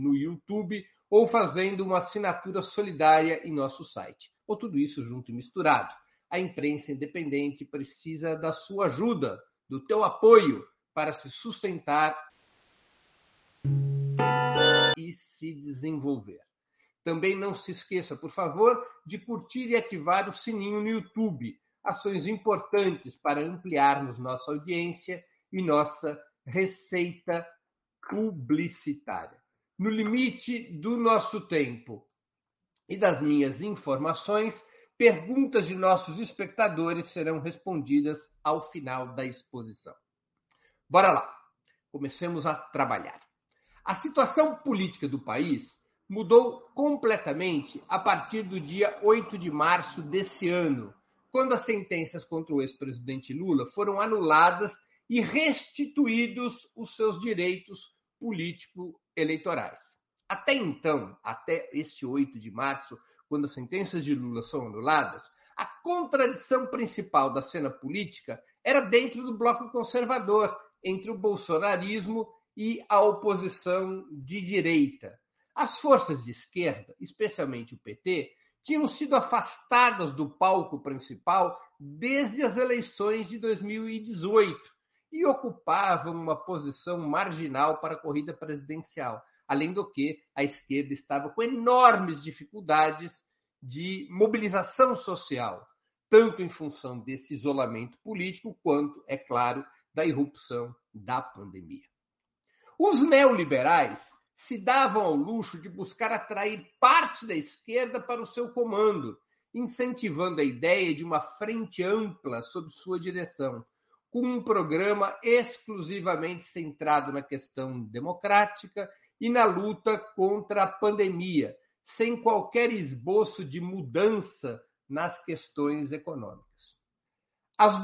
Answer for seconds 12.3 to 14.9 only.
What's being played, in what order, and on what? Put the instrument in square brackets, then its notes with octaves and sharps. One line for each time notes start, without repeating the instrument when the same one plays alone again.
[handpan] C#3
[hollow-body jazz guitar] B3 A4 [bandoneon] A5 B5 F6
[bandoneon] D4 D#4 G4 [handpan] A#4 C5 [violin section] F#6 A6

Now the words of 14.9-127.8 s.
e se desenvolver. Também não se esqueça, por favor, de curtir e ativar o sininho no YouTube. Ações importantes para ampliarmos nossa audiência e nossa receita publicitária no limite do nosso tempo e das minhas informações, perguntas de nossos espectadores serão respondidas ao final da exposição. Bora lá, comecemos a trabalhar. A situação política do país mudou completamente a partir do dia 8 de março desse ano, quando as sentenças contra o ex-presidente Lula foram anuladas e restituídos os seus direitos político-eleitorais. Até então, até este 8 de março, quando as sentenças de Lula são anuladas, a contradição principal da cena política era dentro do bloco conservador, entre o bolsonarismo e a oposição de direita. As forças de esquerda, especialmente o PT, tinham sido afastadas do palco principal desde as eleições de 2018 e ocupavam uma posição marginal para a corrida presidencial. Além do que, a esquerda estava com enormes dificuldades de mobilização social, tanto em função desse isolamento político, quanto, é claro, da irrupção da pandemia. Os neoliberais se davam ao luxo de buscar atrair parte da esquerda para o seu comando, incentivando a ideia de uma frente ampla sob sua direção, com um programa exclusivamente centrado na questão democrática e na luta contra a pandemia, sem qualquer esboço de mudança nas questões econômicas. As